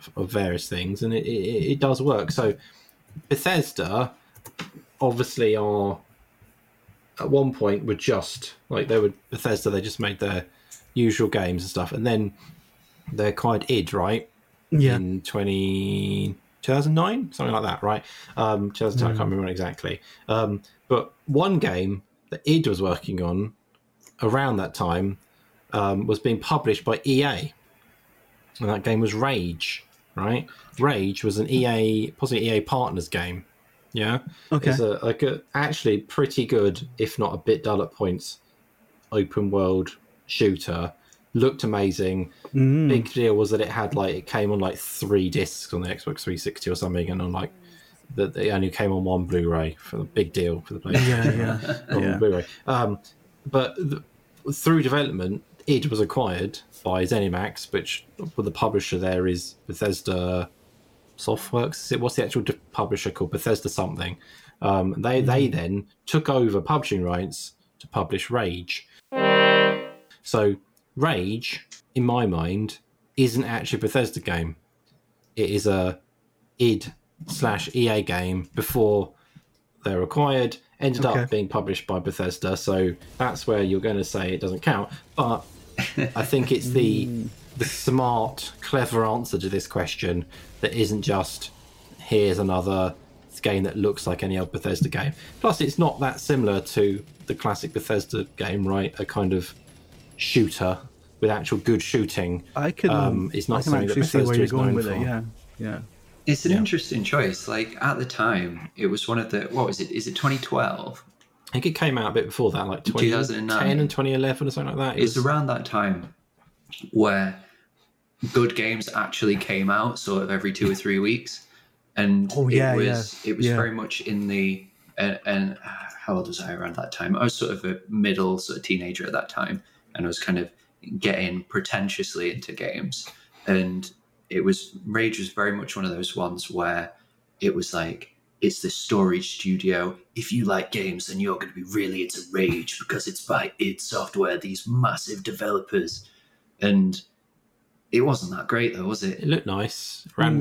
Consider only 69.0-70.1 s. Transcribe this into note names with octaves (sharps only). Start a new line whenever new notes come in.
D#3 G3 C4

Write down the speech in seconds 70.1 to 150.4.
So Rage, in my mind, isn't actually a Bethesda game. It is a id slash EA game before they're acquired. Ended Okay. up being published by Bethesda, so that's where you're going to say it doesn't count. But I think it's the the smart, clever answer to this question that isn't just here's another game that looks like any other Bethesda game. Plus, it's not that similar to the classic Bethesda game, right? A kind of shooter with actual good shooting. I can. Um, it's not I can something that actually see where Bethesda you're is going known with it. for. Yeah, yeah. It's an Yeah. interesting choice. Like at the time, it was one of the what was it? Is it 2012? I think it came out a bit before that, like 2010 and 2011 or something like that. It It's was- around that time where good games actually came out, sort of every two or three weeks, and Oh, yeah, it was yeah, it was yeah. very much in the and, and uh, how old was I around that time? I was sort of a middle sort of teenager at that time, and I was kind of getting pretentiously into games, and it was Rage was very much one of those ones where it was like it's the storage studio. If you like games, then you're going to be really into Rage because it's by id Software, these massive developers, and it wasn't that great though, was it it? looked nice, ran hmm.